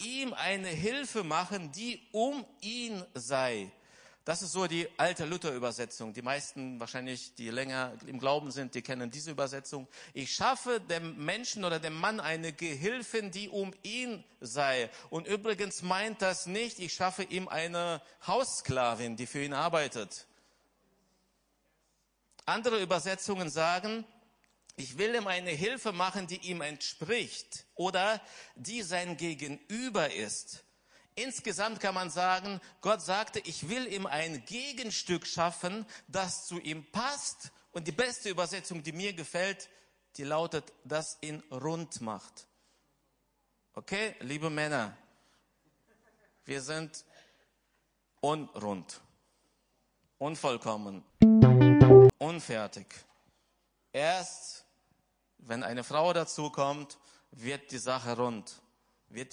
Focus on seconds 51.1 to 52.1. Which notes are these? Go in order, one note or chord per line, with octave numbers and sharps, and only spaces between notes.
A3
B2
D4
B2
G4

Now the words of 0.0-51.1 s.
ihm eine Hilfe machen, die um ihn sei. Das ist so die alte Luther-Übersetzung. Die meisten wahrscheinlich, die länger im Glauben sind, die kennen diese Übersetzung. Ich schaffe dem Menschen oder dem Mann eine Gehilfin, die um ihn sei. Und übrigens meint das nicht, ich schaffe ihm eine Haussklavin, die für ihn arbeitet. Andere Übersetzungen sagen, ich will ihm eine Hilfe machen, die ihm entspricht oder die sein Gegenüber ist. Insgesamt kann man sagen, Gott sagte, ich will ihm ein Gegenstück schaffen, das zu ihm passt. Und die beste Übersetzung, die mir gefällt, die lautet, das ihn rund macht. Okay, liebe Männer, wir sind unrund, unvollkommen,